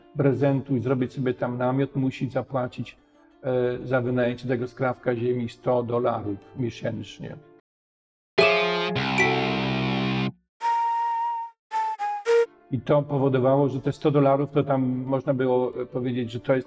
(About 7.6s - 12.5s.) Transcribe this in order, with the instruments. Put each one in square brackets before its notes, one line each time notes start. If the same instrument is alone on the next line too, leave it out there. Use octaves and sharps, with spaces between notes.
[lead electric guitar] F3 [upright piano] G#4 C#5 D6 [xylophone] E5 D#7 E7
[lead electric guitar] C2
[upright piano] F#4 A4 [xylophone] B6 D7
[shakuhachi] A#5
A5
G#5
A#4